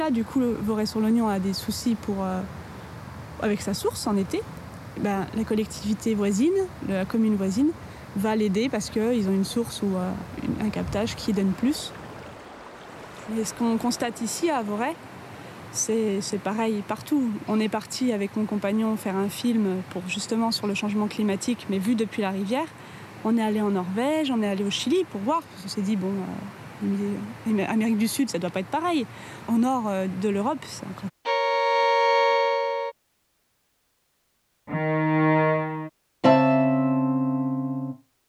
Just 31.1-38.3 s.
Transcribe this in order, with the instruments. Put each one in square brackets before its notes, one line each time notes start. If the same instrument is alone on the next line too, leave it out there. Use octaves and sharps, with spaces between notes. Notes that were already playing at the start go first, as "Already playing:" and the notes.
[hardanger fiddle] A#4 C#5
[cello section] D#3
[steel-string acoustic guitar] C#3 C4 E5 A5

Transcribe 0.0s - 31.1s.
là du coup le Voré sur l'oignon a des soucis euh, avec sa source en été. Ben, la collectivité voisine, la commune voisine va l'aider parce qu'ils ont une source ou euh, un captage qui donne plus Et ce qu'on constate ici à Voray, c'est pareil partout. On est parti avec mon compagnon faire un film pour justement sur le changement climatique, mais vu depuis la rivière. On est allé en Norvège, on est allé au Chili pour voir. On s'est dit bon, euh, Amérique du Sud, ça doit pas être pareil. Au nord euh, de l'Europe, c'est encore